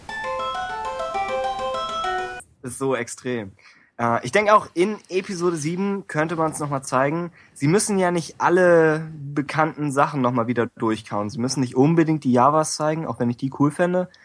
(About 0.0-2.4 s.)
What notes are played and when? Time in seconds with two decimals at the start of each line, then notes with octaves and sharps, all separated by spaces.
0.09 A5
0.24 C5
0.39 E5
0.54 F#5
0.69 A4
0.85 C5
0.99 E5
1.14 G4
1.28 C5
1.44 G5
1.59 C5
1.74 E5
1.89 E5
2.04 F#4
2.18 B4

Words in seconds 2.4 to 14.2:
Das ist so extrem. Äh, ich denke auch in Episode 7 könnte man es nochmal zeigen. Sie müssen ja nicht alle bekannten Sachen nochmal wieder durchkauen. Sie müssen nicht unbedingt die Javas zeigen, auch wenn ich die cool fände.